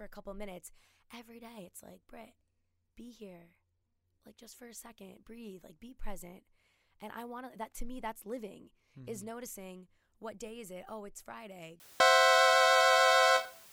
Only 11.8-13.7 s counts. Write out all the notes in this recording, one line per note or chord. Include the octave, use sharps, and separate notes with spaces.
C5 E5 F#5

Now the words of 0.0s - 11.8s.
for a couple minutes. Every day, it's like, Britt, be here, like just for a second, breathe, like be present. And I want to, that to me, that's living, is mm-hmm. noticing what day is it? Oh, it's Friday.